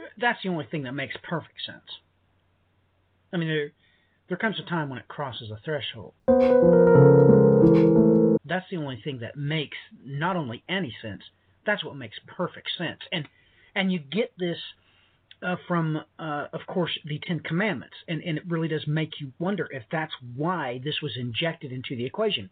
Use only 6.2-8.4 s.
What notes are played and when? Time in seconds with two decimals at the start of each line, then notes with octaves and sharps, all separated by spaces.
6.28 B3 C5
6.50 B4
6.62 F3
6.73 A#4
6.87 A#4
6.95 C#3 A4
7.28 G#3
7.62 E3
7.96 A3